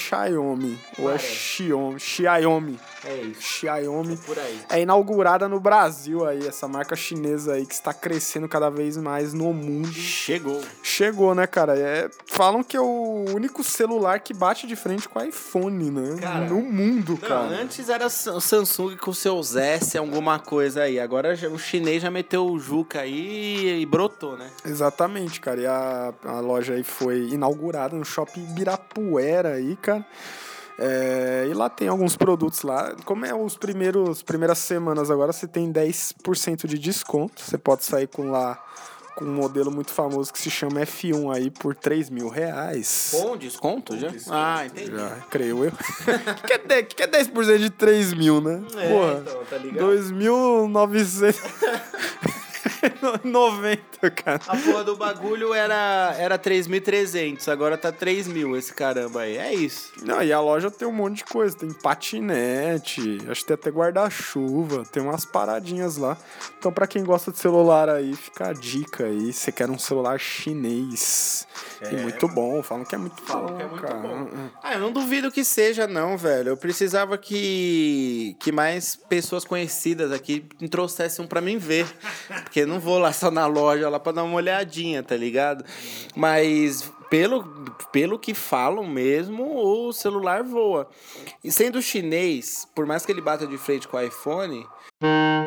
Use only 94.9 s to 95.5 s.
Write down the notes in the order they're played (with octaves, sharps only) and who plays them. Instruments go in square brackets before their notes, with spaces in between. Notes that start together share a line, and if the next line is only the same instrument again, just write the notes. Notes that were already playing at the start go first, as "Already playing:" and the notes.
[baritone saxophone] D#3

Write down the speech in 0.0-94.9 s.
Xiaomi ou é. Xiaomi, Xiaomi, É isso. Xiaomi. Por aí. É inaugurada no Brasil aí, essa marca chinesa aí que está crescendo cada vez mais no mundo. Chegou. Chegou, né, cara? É, falam que é o único celular que bate de frente com o iPhone, né? Cara, no mundo, Não, cara. antes era o Samsung com seus S, alguma coisa aí. Agora o chinês já meteu o Juca aí e brotou, né? Exatamente, cara. E a, a loja aí foi inaugurada no shopping Ibirapuera aí, cara. É, e lá tem alguns produtos lá. Como é os primeiros primeiras semanas agora, você tem 10% de desconto. Você pode sair com lá com um modelo muito famoso que se chama F1 aí por 3 mil reais. Com desconto já? Ah, entendi. Já, creio eu. que, que, é 10, que, é 10% de 3 mil, né? É, Porra. então, tá ligado? 2.990, cara. A porra do bagulho era, era 3.300, agora tá 3.000 esse caramba aí. É isso. Não, e a loja tem um monte de coisa. Tem patinete, acho que tem até guarda-chuva, tem umas paradinhas lá. Então, pra quem gosta de celular aí, fica a dica aí. Você quer um celular chinês. e muito bom, falam que é muito Falam bom, que é muito cara. bom. Ah, eu não duvido que seja, não, velho. Eu precisava que, que mais pessoas conhecidas aqui trouxessem um pra mim ver. Porque não vou lá só na loja lá pra dar uma olhadinha, tá ligado? Mas pelo, pelo que falam mesmo, o celular voa. E sendo chinês, por mais que ele bata de frente com o iPhone,